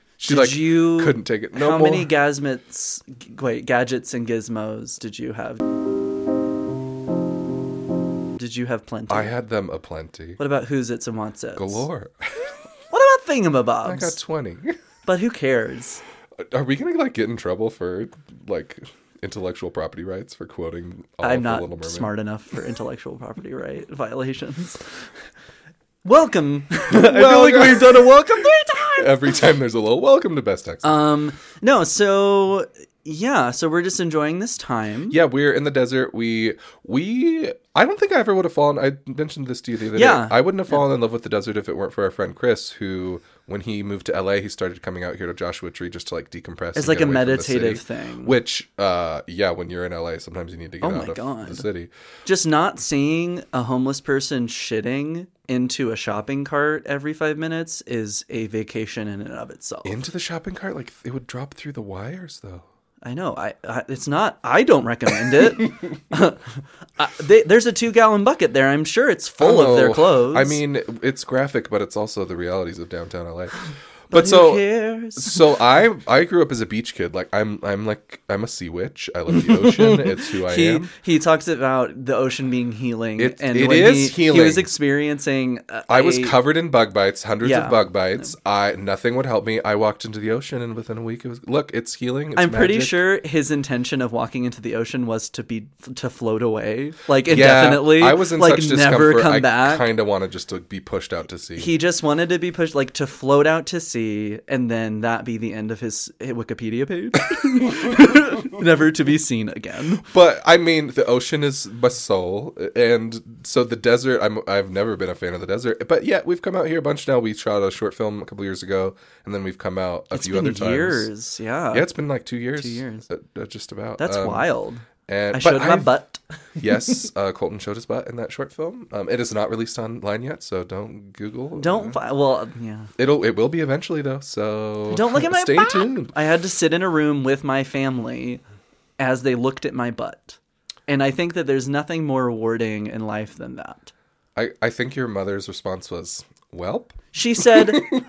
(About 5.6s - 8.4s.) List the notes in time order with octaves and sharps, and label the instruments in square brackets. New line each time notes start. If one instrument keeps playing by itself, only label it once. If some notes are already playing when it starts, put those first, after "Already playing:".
Already playing: [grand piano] G3 C4 D#4
G3
C4 D#4
C3
F3 C4 D#4
C3
F3 C4 D#4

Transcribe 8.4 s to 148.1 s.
Did you have plenty? I had them a plenty. what about who's its and what's its? Galore. What about thingamabobs? i got 20 but who cares? Are we gonna like get in trouble for like intellectual property rights for quoting all i'm not smart enough for intellectual property right violations. Welcome. I feel like we've done a welcome three times. Every time there's a little welcome to best exes. Um no so yeah so we're just enjoying this time. Yeah we're in the desert. We we i don't think i ever would have fallen i mentioned this to you the other Yeah. day i wouldn't have fallen in love with the desert if it weren't for our friend chris who when he moved to la he started coming out here to joshua tree just to like decompress It's like a meditative thing. which uh yeah when you're in la sometimes you need to get Oh out of God. the city just not seeing a homeless person shitting into a shopping cart every five minutes is a vacation in and of itself. into the shopping cart like it would drop through the wires though I know. I, I it's not. I don't recommend it. uh, they, there's a two gallon bucket there. I'm sure it's full of their Oh, clothes. i mean it's graphic but it's also the realities of downtown la but but so cares? So I I grew up as a beach kid. Like I'm I'm like I'm a sea witch. I love the ocean. it's who I He am. he talks about the ocean being healing, It- and it is he, He was experiencing. a- I was covered in bug bites, hundreds Yeah. of bug bites. I nothing would help me. I walked into the ocean, and within a week, it was look. It's healing. It's I'm pretty sure his intention of walking into the ocean was to be to float away, like Yeah, indefinitely. I was in like such never discomfort. come I back. kind of wanted just to be pushed out to sea. he just wanted to be pushed, like to float out to sea, and then that be the end of his Wikipedia page, never to be seen again. But I mean, the ocean is my soul, and so the desert. I'm I've never been a fan of the desert, but yeah, we've come out here a bunch now. We shot a short film a couple years ago, and then we've come out a It's few other times. years, yeah. Yeah, it's been like two years. Two years. uh, uh, just about. That's Um, wild. And I showed my I've- butt. yes, uh, Colton showed his butt in that short film. Um, it is not released online yet, so don't Google. Don't fi- well, yeah. It'll it will be eventually though. So Don't look at my butt. Stay tuned. I had to sit in a room with my family as they looked at my butt. And I think that there's nothing more rewarding in life than that. I I think your mother's response was, "Welp." She said,